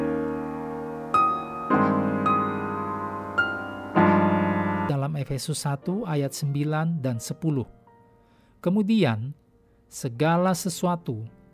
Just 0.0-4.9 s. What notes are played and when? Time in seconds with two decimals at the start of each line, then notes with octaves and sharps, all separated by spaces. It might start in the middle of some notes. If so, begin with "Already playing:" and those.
Already playing: D#2 D#3 A#3 C#4
1.14 D#6
1.70 G2 D#3 G#3 C4
2.26 D#6
3.38 F6
3.95 G2 F3 G#3 D#4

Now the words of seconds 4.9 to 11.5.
dalam Efesus 1 ayat 9 dan 10. Kemudian, segala sesuatu,